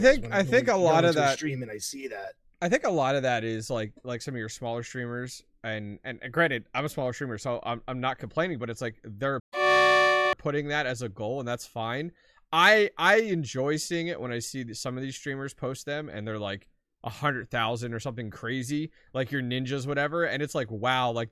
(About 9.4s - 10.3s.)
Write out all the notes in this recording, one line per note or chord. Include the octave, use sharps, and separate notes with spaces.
F#4 D5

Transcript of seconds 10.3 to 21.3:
putting that as a goal and that's fine. I I enjoy seeing it when I see some of these streamers post them and they're like a hundred thousand or something crazy like your ninjas whatever and it's like wow like